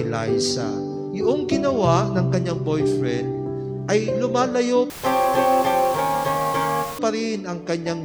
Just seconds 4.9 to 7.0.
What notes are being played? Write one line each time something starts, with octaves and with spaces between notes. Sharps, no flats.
F3 C4 G4 C#5
F3 C4 G4 C#5
F3 C4 G4 C#5
D#3 A#3 C#4
D#3 A#3 C#4
D#3 A#3 C#4